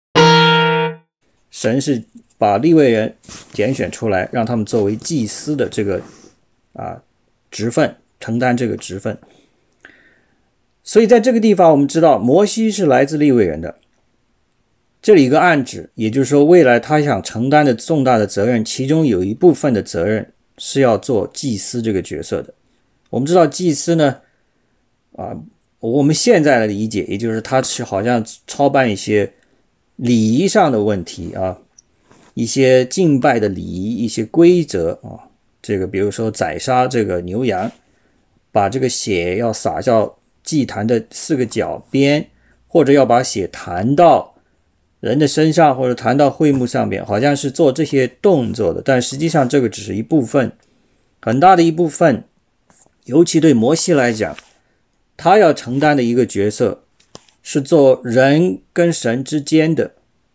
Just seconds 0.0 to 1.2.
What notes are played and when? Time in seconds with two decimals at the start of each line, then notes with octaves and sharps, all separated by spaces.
0.16 E3 A#4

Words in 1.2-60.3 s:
神是把利未人拣选出来，让他们作为祭司的这个啊职分，承担这个职分。所以在这个地方，我们知道摩西是来自利未人的。这里一个暗指，也就是说，未来他想承担的重大的责任，其中有一部分的责任是要做祭司这个角色的。我们知道祭司呢，啊，我们现在的理解，也就是他是好像操办一些礼仪上的问题啊，一些敬拜的礼仪、一些规则啊，这个比如说宰杀这个牛羊，把这个血要洒到祭坛的四个角边，或者要把血弹到。人的身上或者弹到会幕上面，好像是做这些动作的，但实际上这个只是一部分，很大的一部分。尤其对摩西来讲，他要承担的一个角色是做人跟神之间的